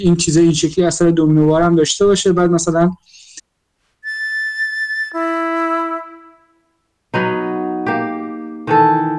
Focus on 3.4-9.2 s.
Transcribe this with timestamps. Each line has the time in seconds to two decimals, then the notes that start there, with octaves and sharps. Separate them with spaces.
4.04 A6
5.13 E4
7.14 F#3 B3 D#4
7.86 A#3 G4
8.67 D#3 E3 A4